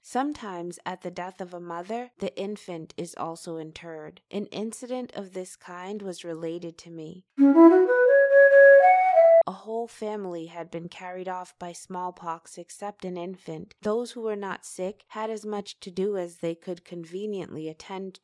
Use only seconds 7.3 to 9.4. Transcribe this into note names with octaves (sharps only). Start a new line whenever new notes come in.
C#4
E4
F#4
B4
C#5
C#5
C#5
F#5
E5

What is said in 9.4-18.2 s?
A whole family had been carried off by smallpox except an infant. Those who were not sick had as much to do as they could conveniently attend